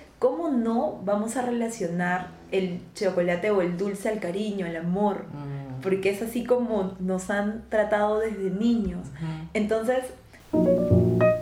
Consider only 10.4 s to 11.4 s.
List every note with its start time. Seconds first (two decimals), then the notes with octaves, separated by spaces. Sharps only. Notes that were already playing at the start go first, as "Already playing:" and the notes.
10.53 A#1 A#2 F#3 D#4 D#5
10.66 C#5
10.78 D5
10.90 A#1 A#2 F#3
11.21 D#5